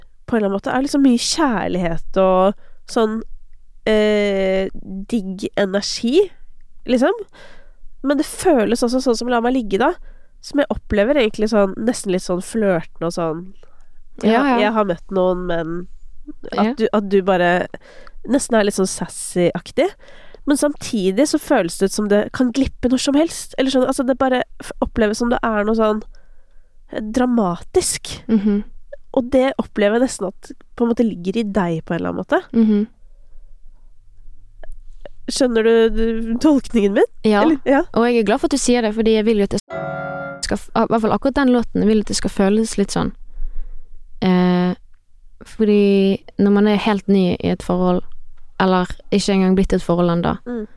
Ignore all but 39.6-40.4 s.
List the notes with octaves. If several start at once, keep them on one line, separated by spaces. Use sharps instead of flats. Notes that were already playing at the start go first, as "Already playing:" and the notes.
D1 A1 C#4 E4 F#4 F5